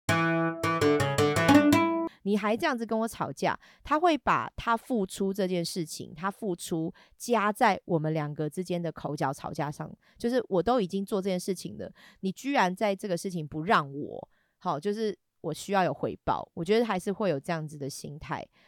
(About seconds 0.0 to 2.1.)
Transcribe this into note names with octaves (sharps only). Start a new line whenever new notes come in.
E3
E3
D3
C#3
D3
E3
C#4
D4
E4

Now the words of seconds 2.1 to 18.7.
你还这样子跟我吵架？他会把他付出这件事情，他付出加在我们两个之间的口角吵架上，就是我都已经做这件事情了，你居然在这个事情不让我好，就是我需要有回报，我觉得还是会有这样子的心态。